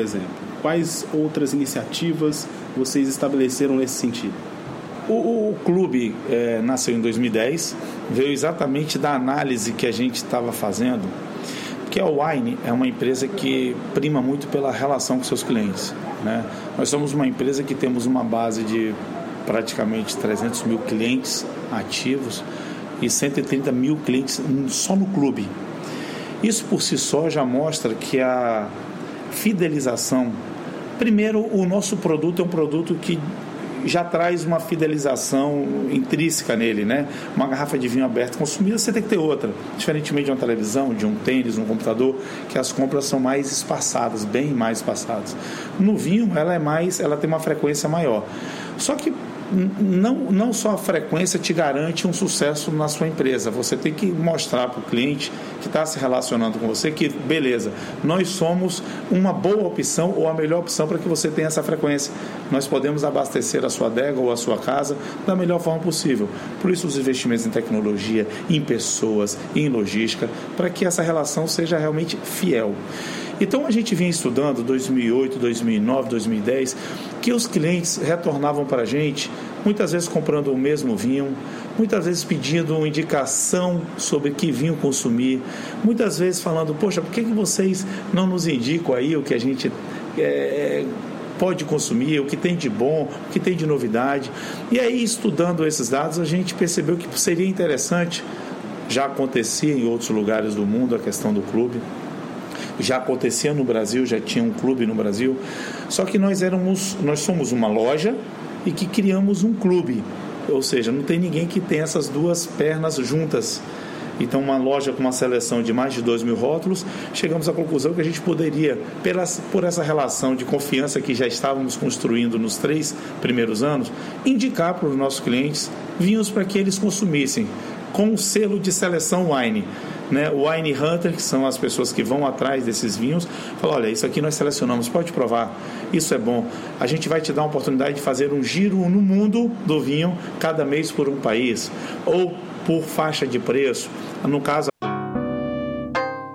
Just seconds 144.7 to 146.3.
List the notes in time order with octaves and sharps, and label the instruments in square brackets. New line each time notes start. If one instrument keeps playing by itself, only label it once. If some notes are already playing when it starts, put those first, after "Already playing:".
[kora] G#2 C#3 F#4
[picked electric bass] D2 B3 [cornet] D5
[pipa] D#3 C4 C5